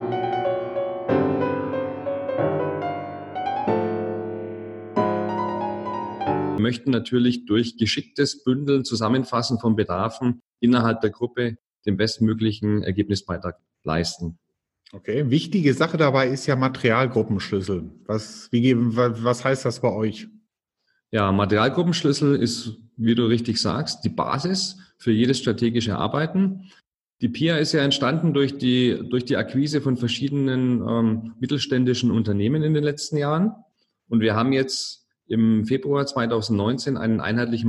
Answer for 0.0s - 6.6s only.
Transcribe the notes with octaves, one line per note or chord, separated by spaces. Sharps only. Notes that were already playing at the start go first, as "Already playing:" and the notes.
Already playing: B1 A#2 F#3 G5
F#5
G5
F#5
C#5
C#5
G#1 F#2 D3 G3 C4 C5
B4
C5
C#5
C5
G1 G2 D#3 G3 C#5
B4
F5
F#5
G5
G#5
G#2 F3 A3 A5
G#2 F3 G#3 B5
A#5
B5
A#5
G#5
B5
A#5
G5
G2 D3 F#3 G#5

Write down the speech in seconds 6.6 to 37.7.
möchten natürlich durch geschicktes Bündeln, Zusammenfassen von Bedarfen innerhalb der Gruppe den bestmöglichen Ergebnisbeitrag leisten. Okay, wichtige Sache dabei ist ja Materialgruppenschlüssel. Was, wie, was heißt das bei euch? Ja, Materialgruppenschlüssel ist, wie du richtig sagst, die Basis für jedes strategische Arbeiten. Die PIA ist ja entstanden durch die, durch die Akquise von verschiedenen ähm, mittelständischen Unternehmen in den letzten Jahren. Und wir haben jetzt im Februar 2019 einen einheitlichen